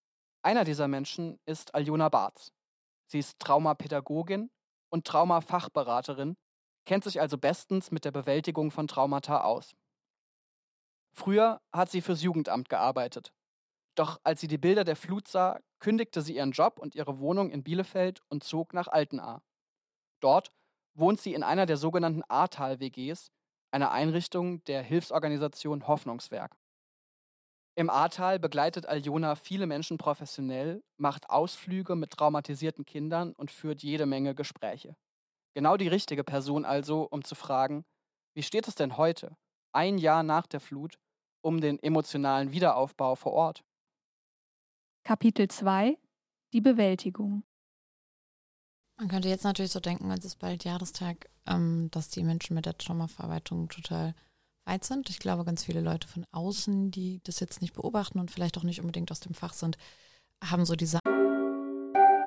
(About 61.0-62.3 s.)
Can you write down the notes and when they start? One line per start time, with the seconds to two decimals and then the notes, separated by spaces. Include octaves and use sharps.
61.05 C#4 G4 A#4 E5
61.95 D4 G4 G5